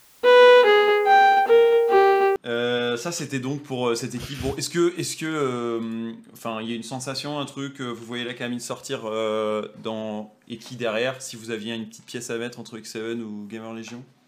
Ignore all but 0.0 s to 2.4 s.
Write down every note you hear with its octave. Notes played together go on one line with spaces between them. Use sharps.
B4
G#4
G5
A#4
G4